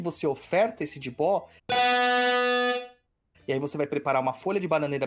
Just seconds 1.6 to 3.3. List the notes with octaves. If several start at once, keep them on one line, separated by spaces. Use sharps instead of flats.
B4 F#5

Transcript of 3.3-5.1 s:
e aí você vai preparar uma folha de bananeira